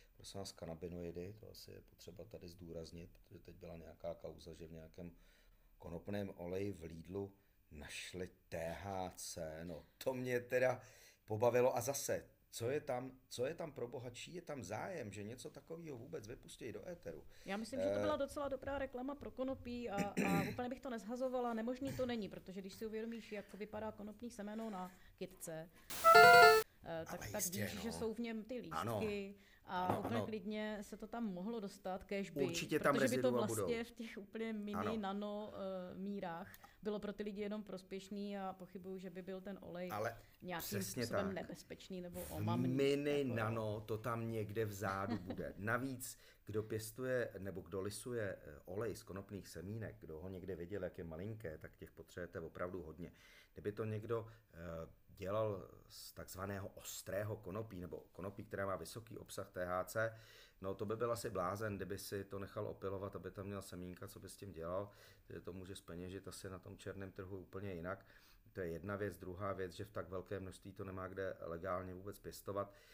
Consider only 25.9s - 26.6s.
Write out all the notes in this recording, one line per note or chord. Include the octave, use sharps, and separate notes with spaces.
E5
A4 F5
B4
B4
A4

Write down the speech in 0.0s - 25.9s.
prosím vás kanabinoidy, to asi je potřeba tady zdůraznit, protože teď byla nějaká kauza, že v nějakém konopném oleji v Lidlu našli THC, no to mě teda pobavilo a zase co je tam, co je tam pro bohatší, je tam zájem, že něco takového vůbec vypustí do éteru. Já myslím, že to byla eh, docela dobrá reklama pro konopí a, a úplně bych to nezhazovala. Nemožný to není, protože když si uvědomíš, jak vypadá konopní semeno na kytce,